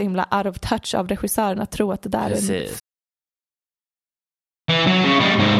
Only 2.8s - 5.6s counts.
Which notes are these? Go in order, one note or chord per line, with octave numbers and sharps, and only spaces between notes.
E3
F#3
C#3
G3 G#3
G#2 C3